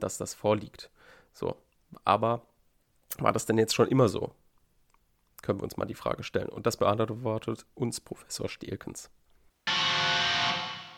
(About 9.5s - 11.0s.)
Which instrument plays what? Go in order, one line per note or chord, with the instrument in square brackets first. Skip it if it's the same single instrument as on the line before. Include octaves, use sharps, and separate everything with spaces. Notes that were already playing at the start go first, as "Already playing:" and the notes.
[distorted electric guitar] F3 F#4